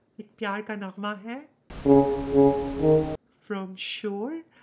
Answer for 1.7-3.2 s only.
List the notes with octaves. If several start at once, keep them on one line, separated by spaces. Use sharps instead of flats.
C#3
C#3
D#3